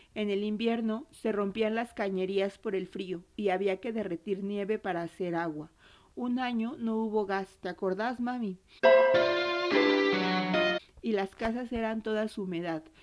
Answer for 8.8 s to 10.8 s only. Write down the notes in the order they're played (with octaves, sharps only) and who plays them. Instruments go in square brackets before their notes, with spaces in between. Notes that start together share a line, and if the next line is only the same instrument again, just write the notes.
[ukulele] C5 E5 B5
[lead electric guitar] F4 [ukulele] D5
[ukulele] D4 E4 B4 [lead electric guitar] G4
[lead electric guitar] F#3
[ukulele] F4 [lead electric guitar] D#5